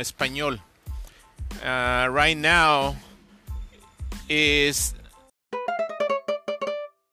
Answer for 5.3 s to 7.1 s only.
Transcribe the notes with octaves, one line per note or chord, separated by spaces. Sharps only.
B4
F5
E5
D#5
D5
C#5
D5
D5
C#5
D5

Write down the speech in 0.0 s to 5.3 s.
español. Uh, right now is